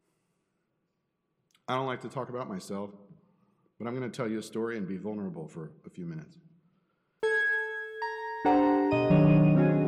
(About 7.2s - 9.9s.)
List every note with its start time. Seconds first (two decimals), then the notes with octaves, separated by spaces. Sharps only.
7.23 A4 G#6
8.02 A#5
8.45 D4 G4 A4 C5 F#5 A#5
8.91 B2 D#5 D#7
9.10 D#3 F#3 D4 C#5
9.55 C4 C#4 F#4 G#4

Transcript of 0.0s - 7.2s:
I don't like to talk about myself, but I'm going to tell you a story and be vulnerable for a few minutes.